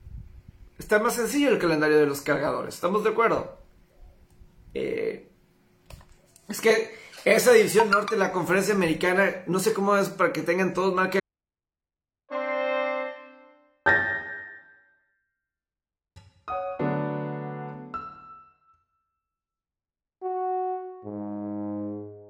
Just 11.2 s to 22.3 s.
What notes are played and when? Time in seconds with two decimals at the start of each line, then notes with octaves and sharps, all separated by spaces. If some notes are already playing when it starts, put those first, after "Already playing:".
12.31 C4 D4 C5
13.86 G6 A6 A#6
16.48 C#5 F#5 D#6
16.79 D3 F#3 A3 B3 D4
17.94 E6
20.23 F#4
21.04 G#2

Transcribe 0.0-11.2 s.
está más sencillo el calendario de los cargadores. ¿Estamos de acuerdo? Eh, es que esa división norte, la conferencia americana, no sé cómo es para que tengan todos marca